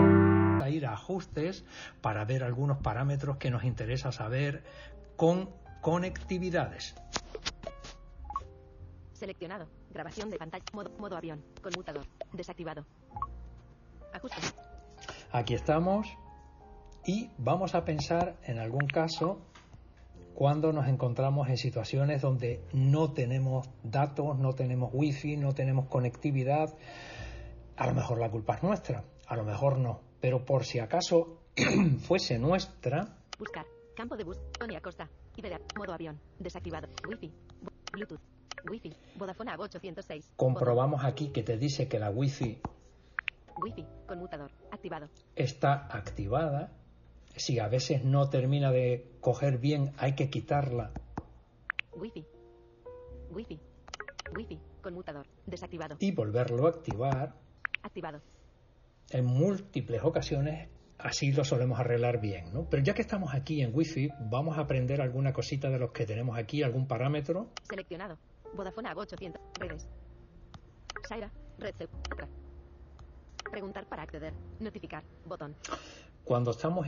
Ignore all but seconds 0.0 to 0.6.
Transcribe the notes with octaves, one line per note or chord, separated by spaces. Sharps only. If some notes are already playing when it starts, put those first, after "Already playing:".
Already playing: G2 E3 G3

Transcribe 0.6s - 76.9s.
a ir a ajustes para ver algunos parámetros que nos interesa saber con conectividades. Seleccionado. Grabación de pantalla. Modo, modo avión. Conmutador. Desactivado. Ajuste. Aquí estamos. Y vamos a pensar en algún caso cuando nos encontramos en situaciones donde no tenemos datos, no tenemos wifi, no tenemos conectividad. A lo mejor la culpa es nuestra, a lo mejor no. Pero por si acaso fuese nuestra. Buscar. Campo de bus. Tony Acosta. Iberia. Modo avión. Desactivado. Wi-Fi. Bluetooth. Wi-Fi. Vodafone 806. Comprobamos aquí que te dice que la Wi-Fi. Wi-Fi. Conmutador. Activado. Está activada. Si a veces no termina de coger bien, hay que quitarla. Wi-Fi. Wi-Fi. Wi-Fi. Conmutador. Desactivado. Y volverlo a activar. Activado. En múltiples ocasiones así lo solemos arreglar bien, ¿no? Pero ya que estamos aquí en Wi-Fi, vamos a aprender alguna cosita de los que tenemos aquí, algún parámetro. Seleccionado. Vodafone 800. Redes. Saira. Red Preguntar para acceder. Notificar. Botón. Cuando estamos